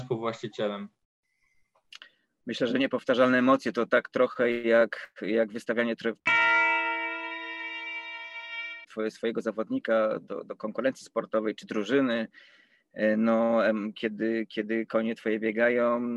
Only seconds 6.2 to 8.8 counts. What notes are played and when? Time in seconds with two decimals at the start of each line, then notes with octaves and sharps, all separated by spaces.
6.27 E4 A#4